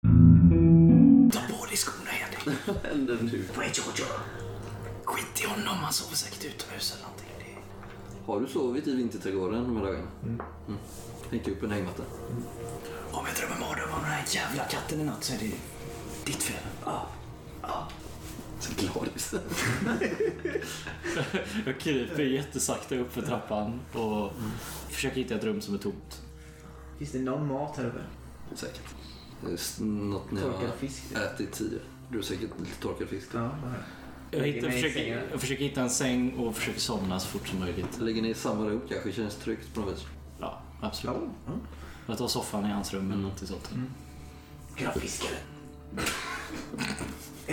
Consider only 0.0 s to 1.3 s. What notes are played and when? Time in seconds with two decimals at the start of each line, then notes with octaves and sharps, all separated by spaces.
0.04 A1 E2
0.35 F2
0.51 E3
0.89 A#3 C#4